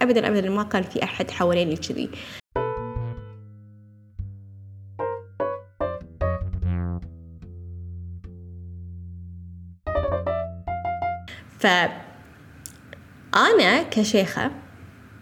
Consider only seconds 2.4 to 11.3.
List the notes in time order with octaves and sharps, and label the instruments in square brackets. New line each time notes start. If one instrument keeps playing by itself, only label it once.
[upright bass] B2 [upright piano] A4 B4
[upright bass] A#2
A#2
G#2
G2
[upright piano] A#4 C5
B4 C#5
[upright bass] F2 [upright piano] C5 D5
[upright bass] E2
[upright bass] F2 [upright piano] C#5 D#5
[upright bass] F#2
F#2
F2
E2
F2
F2
[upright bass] F2 [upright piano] D#5
[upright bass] E2 [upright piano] D5
[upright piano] C#5
[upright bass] F2 [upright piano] C5 D5
[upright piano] D5 E5
[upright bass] F2 [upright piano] F5
[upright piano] F5
F5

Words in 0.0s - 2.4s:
أبدا أبدا ما كان في أحد حواليني كذي.